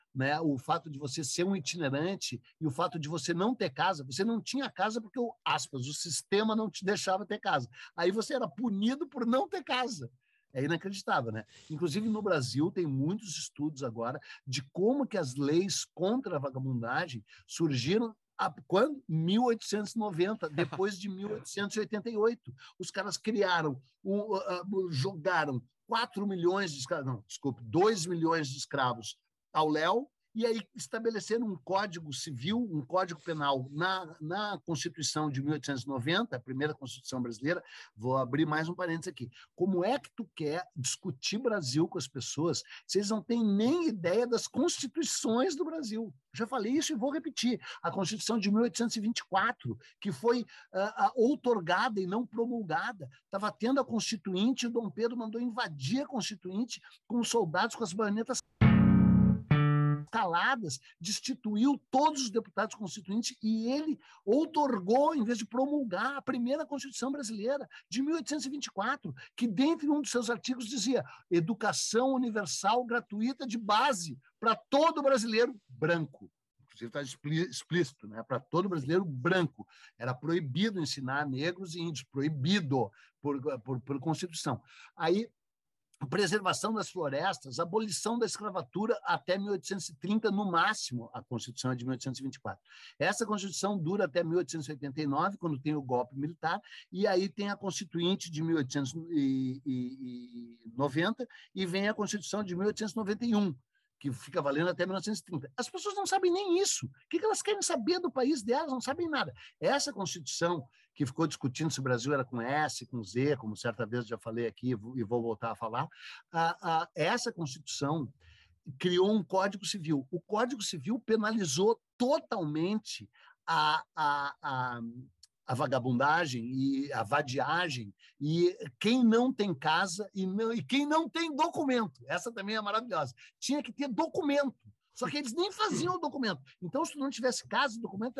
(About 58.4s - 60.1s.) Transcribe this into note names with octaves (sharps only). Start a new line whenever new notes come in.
B1 F#2 C#3 A3
D3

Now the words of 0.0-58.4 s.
né, o fato de você ser um itinerante e o fato de você não ter casa, você não tinha casa porque, aspas, o sistema não te deixava ter casa. Aí você era punido por não ter casa. É inacreditável, né? Inclusive no Brasil tem muitos estudos agora de como que as leis contra a vagabundagem surgiram quando? 1890, depois de 1888. Os caras criaram, uh, jogaram 4 milhões de escravos, não, desculpe, 2 milhões de escravos ao léu, e aí estabeleceram um código civil, um código penal na, na Constituição de 1890, a primeira Constituição brasileira. Vou abrir mais um parênteses aqui. Como é que tu quer discutir Brasil com as pessoas? Vocês não têm nem ideia das constituições do Brasil. Já falei isso e vou repetir. A Constituição de 1824, que foi uh, outorgada e não promulgada, estava tendo a Constituinte, e Dom Pedro mandou invadir a Constituinte com os soldados com as baionetas